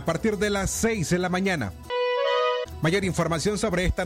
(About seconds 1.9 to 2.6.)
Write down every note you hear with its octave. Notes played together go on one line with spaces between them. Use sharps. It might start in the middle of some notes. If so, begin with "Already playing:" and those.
Already playing: B4
C#5
B4 D#5